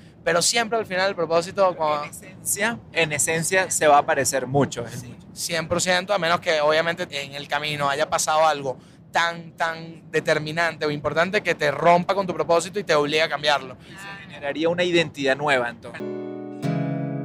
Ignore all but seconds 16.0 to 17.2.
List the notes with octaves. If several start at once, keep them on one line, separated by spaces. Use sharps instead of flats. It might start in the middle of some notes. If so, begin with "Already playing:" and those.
Already playing: B2 G#3 D4 F#4 A4
D2 C#3 E3 G#3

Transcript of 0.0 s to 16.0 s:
pero siempre al final el propósito, En esencia, en esencia se va a parecer mucho. mucho. 100%, a menos que obviamente en el camino haya pasado algo tan, tan determinante o importante que te rompa con tu propósito y te obliga a cambiarlo. Generaría una identidad nueva entonces.